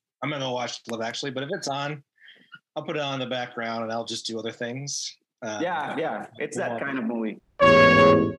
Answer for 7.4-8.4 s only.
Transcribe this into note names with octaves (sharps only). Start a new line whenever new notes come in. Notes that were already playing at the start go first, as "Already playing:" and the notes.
A1 E2 G#2 C#5